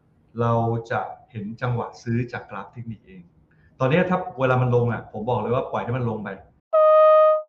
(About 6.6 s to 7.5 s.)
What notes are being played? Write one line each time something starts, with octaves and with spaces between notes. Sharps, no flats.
D#5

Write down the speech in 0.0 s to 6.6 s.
เราจะเห็นจังหวะซื้อจากกราฟเทคนิคเองตอนนี้ถ้าเวลามันลงอะ ผมบอกเลยว่าปล่อยให้มันลงไป